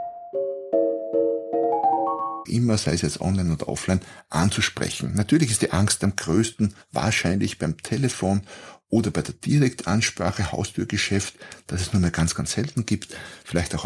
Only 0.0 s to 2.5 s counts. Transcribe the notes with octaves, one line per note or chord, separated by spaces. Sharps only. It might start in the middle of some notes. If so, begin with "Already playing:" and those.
Already playing: F5
G4 C#5
E4 A#4 C#5 E5
E4 A#4 C#5
E4 A#4 C#5 F5
F5
G#5
G5
E4 A#4 C#5 A#5
C#6
C#6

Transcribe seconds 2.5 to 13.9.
immer, sei es jetzt online oder offline, anzusprechen. Natürlich ist die Angst am größten wahrscheinlich beim Telefon oder bei der Direktansprache, Haustürgeschäft, das es nur mehr ganz, ganz selten gibt, vielleicht auch